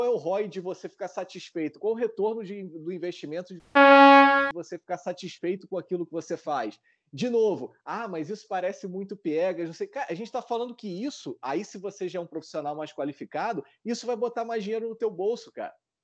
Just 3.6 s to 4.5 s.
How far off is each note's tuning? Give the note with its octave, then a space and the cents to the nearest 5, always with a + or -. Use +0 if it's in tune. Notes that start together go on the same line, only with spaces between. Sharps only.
C#4 +0